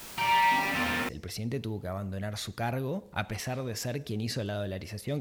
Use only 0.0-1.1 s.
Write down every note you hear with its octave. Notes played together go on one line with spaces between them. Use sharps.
G4 D5 A#5
D#3 C4 C#4
C#2 B3 C4 F4 A#4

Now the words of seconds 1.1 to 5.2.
El presidente tuvo que abandonar su cargo, a pesar de ser quien hizo la dolarización